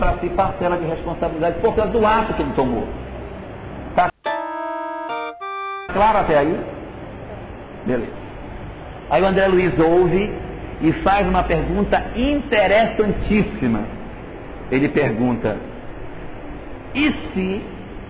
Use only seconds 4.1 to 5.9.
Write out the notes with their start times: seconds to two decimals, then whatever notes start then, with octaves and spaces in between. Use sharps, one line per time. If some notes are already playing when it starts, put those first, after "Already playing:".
4.26 D#4 E4 D5 E5 A5
5.09 D#4 A#4 F5 D6
5.41 G4 D6